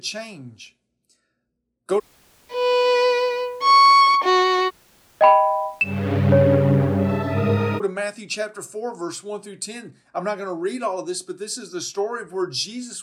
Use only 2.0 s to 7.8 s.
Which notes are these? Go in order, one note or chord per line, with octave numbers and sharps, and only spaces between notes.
B4
C#6
F#4
D#5 G5 B5
G2 C#3 E7
C#5
E5 A5
G#2 A#4 D#6